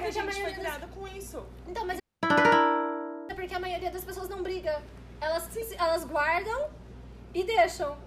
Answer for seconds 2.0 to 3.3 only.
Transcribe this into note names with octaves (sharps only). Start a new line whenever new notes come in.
E4
D4
B4
A#4
E4